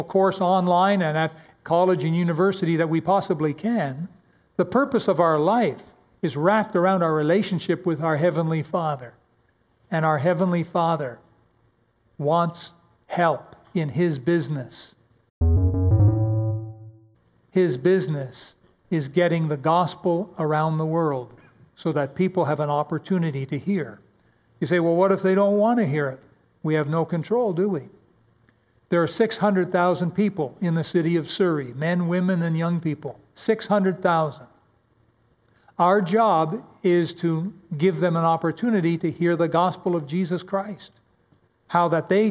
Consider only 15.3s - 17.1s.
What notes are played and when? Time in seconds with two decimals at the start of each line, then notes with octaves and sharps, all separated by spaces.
15.41 E2
15.57 F#2
15.74 F#2
15.91 A2
15.99 G#2
16.08 A2